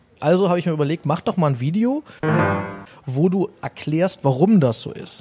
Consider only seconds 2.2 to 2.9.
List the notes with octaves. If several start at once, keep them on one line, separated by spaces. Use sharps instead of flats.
D#3
A2
F3
G2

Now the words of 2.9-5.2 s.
wo du erklärst, warum das so ist.